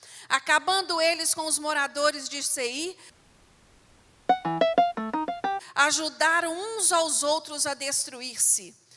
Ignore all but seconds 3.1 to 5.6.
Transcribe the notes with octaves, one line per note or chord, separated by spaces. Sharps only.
F#5
E3
E5
F5
A3
D#4
F5
G4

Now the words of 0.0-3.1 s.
Acabando eles com os moradores de Seir,